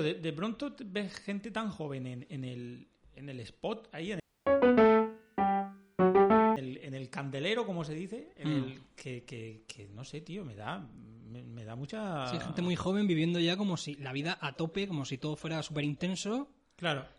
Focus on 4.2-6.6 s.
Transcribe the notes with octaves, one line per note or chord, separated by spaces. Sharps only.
C#4 C#5
B3 B4
A3 A4
G3 G4
F#3 F#4
G3 G4
A3 A4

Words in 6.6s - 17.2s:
el, en el candelero, como se dice, en Mm. el, que, que, que no sé, tío, me da, me, me da mucha... Sí, gente muy joven viviendo ya como si la vida a tope, como si todo fuera súper intenso Claro.